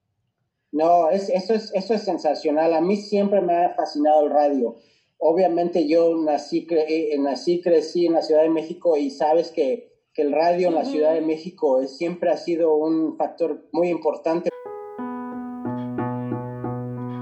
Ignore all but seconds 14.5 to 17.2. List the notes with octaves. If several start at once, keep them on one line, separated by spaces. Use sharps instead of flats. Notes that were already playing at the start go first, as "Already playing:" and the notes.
Already playing: B4
G#4
B3
B3
B2
B2
B2
B2
B3